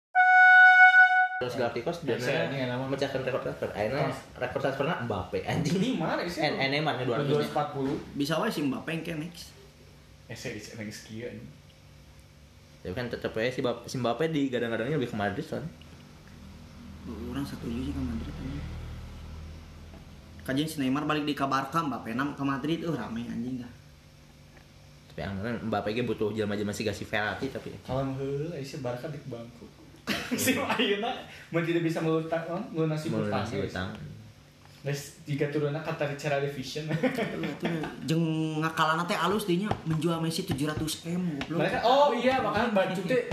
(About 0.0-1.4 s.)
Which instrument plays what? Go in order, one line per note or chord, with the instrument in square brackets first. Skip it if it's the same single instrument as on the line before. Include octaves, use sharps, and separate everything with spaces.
[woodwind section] F#5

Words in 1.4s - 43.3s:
Los Galacticos dan ini nama. mecahkan rekor transfer akhirnya rekor transfernya Mbappe anjing Lima nih sih. Mana dua ratus 240. Bisa wae si Mbappe yang ke next. Hese hese nang sekian. tapi kan tetap aja si Mbappe, si Mbappe di gadang-gadangnya lebih ke Madrid soalnya Orang setuju sih ke Madrid anjing. Kajian si Neymar balik di ke Barca, Mbappe nam ke Madrid, uh rame anjing dah. tapi yang kan Mbappe ge butuh jelema-jelema si Gassi Ferrati tapi Kalau heula isi Barca di bangku. si ayeuna mun tidak bisa melutang melunasi melunasi hutang. utang Terus jika turunnya kata cara division. Itu jeung ngakalana teh alus dinya menjual Messi 700 M goblok. Mereka oh iya makanya baju teh